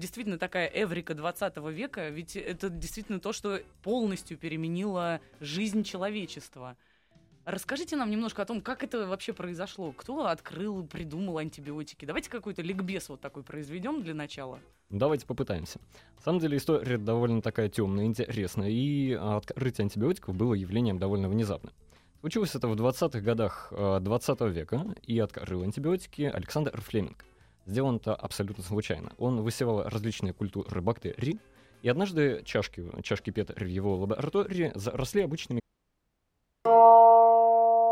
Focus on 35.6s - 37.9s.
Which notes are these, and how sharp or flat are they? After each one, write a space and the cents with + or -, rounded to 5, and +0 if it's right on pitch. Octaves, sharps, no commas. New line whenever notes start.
A#3 -30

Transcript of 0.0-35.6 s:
действительно такая эврика 20 века, ведь это действительно то, что полностью переменило жизнь человечества. Расскажите нам немножко о том, как это вообще произошло. Кто открыл, придумал антибиотики? Давайте какой-то ликбез вот такой произведем для начала. Давайте попытаемся. На самом деле история довольно такая темная, интересная, и открытие антибиотиков было явлением довольно внезапным. Случилось это в 20-х годах э, 20 века, и открыл антибиотики Александр Флеминг. Сделано это абсолютно случайно. Он высевал различные культуры бактерий, и однажды чашки, чашки Петра в его лаборатории заросли обычными